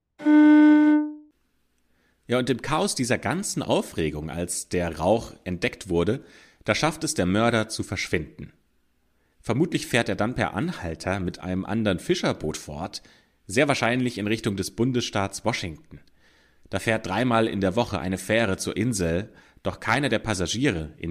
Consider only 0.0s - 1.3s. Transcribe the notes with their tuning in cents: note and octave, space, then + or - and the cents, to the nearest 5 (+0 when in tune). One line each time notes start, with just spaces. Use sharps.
D4 +45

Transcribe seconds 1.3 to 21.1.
Ja, und im Chaos dieser ganzen Aufregung, als der Rauch entdeckt wurde, da schafft es der Mörder zu verschwinden. Vermutlich fährt er dann per Anhalter mit einem anderen Fischerboot fort, sehr wahrscheinlich in Richtung des Bundesstaats Washington. Da fährt dreimal in der Woche eine Fähre zur Insel, doch keiner der Passagiere in